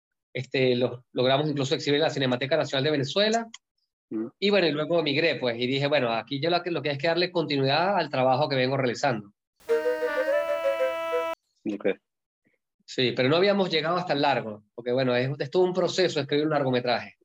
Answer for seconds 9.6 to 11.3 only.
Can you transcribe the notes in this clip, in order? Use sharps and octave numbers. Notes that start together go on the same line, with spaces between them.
D#4 A#4
B4
B4
D4
C5
D#4
C#5
E4 D5
D5
C#5
C5
B4